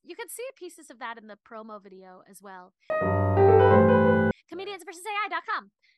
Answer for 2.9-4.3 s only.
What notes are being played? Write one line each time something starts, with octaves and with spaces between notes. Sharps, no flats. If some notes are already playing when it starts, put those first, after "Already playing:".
Already playing: D#5
G2 F#3
G4
A4
B4
A2 E3 G3 C5
B4
B4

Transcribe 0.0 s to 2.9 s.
You could see pieces of that in the promo video as well.